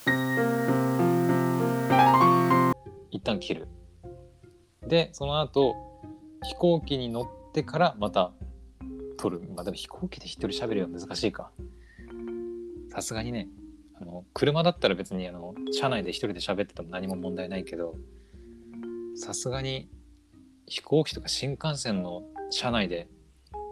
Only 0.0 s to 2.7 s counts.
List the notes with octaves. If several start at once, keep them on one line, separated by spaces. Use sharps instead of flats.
C3 A#6
A#3
C3
F3
C3
A#3
C3 G5
G#5
A#5
C6
F3 C#6
C3 C6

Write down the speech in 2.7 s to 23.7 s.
一旦切る。で、その後、飛行機に乗ってからまた撮る。まあでも飛行機で一人喋るは難しいか。さすがにね、あの、車だったら別にあの、車内で一人で喋ってても何も問題ないけど、さすがに飛行機とか新幹線の車内で、